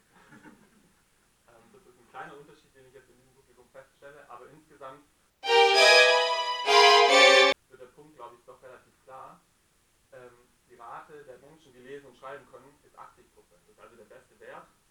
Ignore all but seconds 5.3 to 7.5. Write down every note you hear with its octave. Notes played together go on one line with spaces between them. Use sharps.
G4 A#4 G5
B4 D#5 E5 G#5 D6 G#6
B5
G#4 A#4 F5 G5 B5 C6
C#4 G4 C5 D6 A6 C#7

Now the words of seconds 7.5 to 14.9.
wird der Punkt, glaube ich, doch relativ klar. Ähm, die Rate der Menschen, die lesen und schreiben können, ist 80 Prozent. Das ist also der beste Wert.